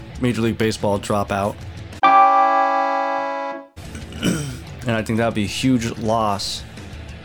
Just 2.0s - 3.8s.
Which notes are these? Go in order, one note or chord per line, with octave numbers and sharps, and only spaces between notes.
C#4 E4 G5 D6